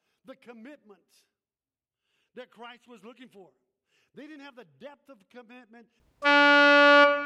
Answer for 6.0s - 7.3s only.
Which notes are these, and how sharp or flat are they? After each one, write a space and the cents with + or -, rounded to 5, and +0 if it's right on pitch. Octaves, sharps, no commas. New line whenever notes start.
D4 -35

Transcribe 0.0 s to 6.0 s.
the commitment that Christ was looking for. They didn't have the depth of commitment.